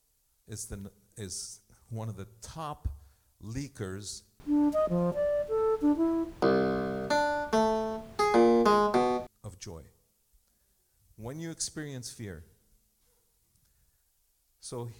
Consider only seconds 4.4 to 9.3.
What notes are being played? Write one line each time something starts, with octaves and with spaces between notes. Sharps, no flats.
D4
D#5
F3
D5
A4
D4
E4
C2
D4
A3
G#4
A#2
G#3
B2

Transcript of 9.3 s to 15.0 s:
of joy. When you experience fear, so